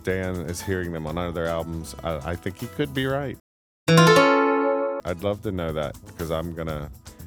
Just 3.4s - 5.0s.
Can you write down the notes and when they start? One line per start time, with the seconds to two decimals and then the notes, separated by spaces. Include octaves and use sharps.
3.88 E3
3.97 F4
4.07 A4
4.16 C#4